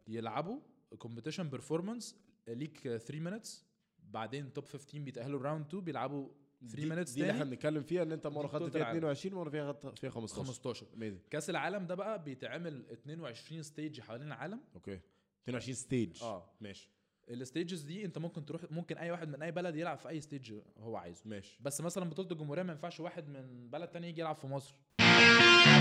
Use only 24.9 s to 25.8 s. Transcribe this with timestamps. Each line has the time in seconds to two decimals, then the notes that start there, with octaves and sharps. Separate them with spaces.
25.00 A#2 F3
25.18 A#3
25.41 F4
25.66 D2